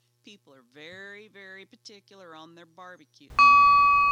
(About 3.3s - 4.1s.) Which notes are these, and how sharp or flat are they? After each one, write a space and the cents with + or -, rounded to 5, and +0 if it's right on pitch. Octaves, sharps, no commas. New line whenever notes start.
D6 -45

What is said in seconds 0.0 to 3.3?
People are very, very particular on their barbecue.